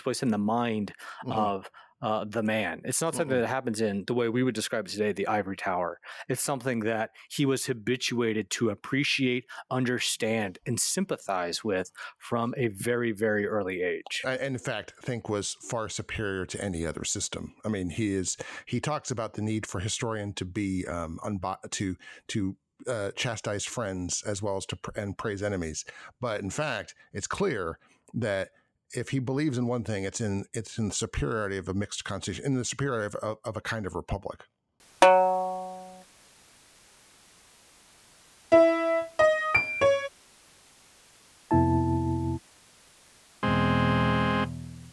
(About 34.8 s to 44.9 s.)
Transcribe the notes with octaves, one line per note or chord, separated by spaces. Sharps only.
F#3
E4
D#5
D7
C#5
F2 C3 B3 E4 A5
E2 B2 G#3 C4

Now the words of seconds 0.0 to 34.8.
place in the mind mm-hmm. of uh, the man. It's not something mm-hmm. that happens in the way we would describe it today, the ivory tower. It's something that he was habituated to appreciate, understand, and sympathize with from a very, very early age. And in fact, think was far superior to any other system. I mean, he is. He talks about the need for historian to be um, unbo- to to uh, chastise friends as well as to pr- and praise enemies. But in fact, it's clear that if he believes in one thing, it's in it's in the superiority of a mixed constitution, in the superiority of, of, of a kind of republic.